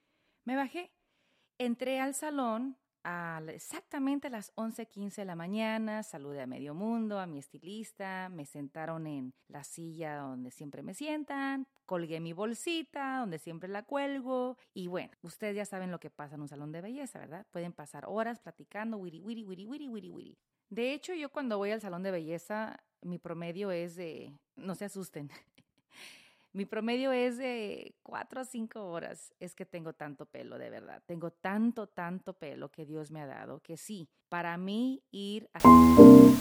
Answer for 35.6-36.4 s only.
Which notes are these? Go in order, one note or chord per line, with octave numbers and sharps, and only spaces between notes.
E2 C6
C3 G3 A#3 D4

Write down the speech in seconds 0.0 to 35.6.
Me bajé. Entré al salón a exactamente a las 11:15 de la mañana, saludé a medio mundo, a mi estilista, me sentaron en la silla donde siempre me sientan, colgué mi bolsita donde siempre la cuelgo y bueno, ustedes ya saben lo que pasa en un salón de belleza, ¿verdad? Pueden pasar horas platicando, wiri, wiri, wiri, wiri, wiri, wiri. De hecho, yo cuando voy al salón de belleza, mi promedio es de, no se asusten, mi promedio es de cuatro o cinco horas. Es que tengo tanto pelo, de verdad. Tengo tanto, tanto pelo que Dios me ha dado que sí, para mí ir a